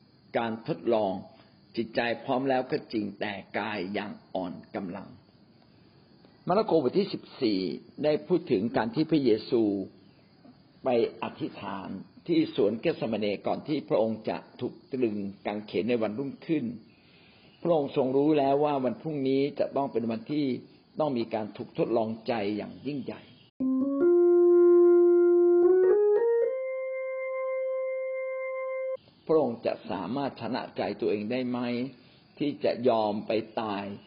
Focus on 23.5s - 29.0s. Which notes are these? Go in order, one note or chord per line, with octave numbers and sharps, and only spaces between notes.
C4
C#4
F4
F#4
A#4
G#4
A#4
C5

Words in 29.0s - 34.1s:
พระองค์จะสามารถชนะใจตัวเองได้ไหมที่จะยอมไปตาย